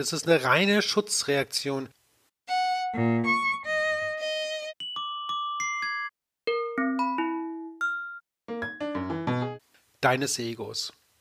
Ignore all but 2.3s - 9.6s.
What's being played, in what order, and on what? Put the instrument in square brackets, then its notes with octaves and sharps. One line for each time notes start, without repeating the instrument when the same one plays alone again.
[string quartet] F#5
A#2
C#6
D#5
D#5
[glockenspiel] F#7
D6
D6
C7
G#6
[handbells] A#4
C4
B5
E4
F6
[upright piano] A#3
G#6
D4
F#2
E3
B2
G#4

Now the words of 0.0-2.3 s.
Es ist eine reine Schutzreaktion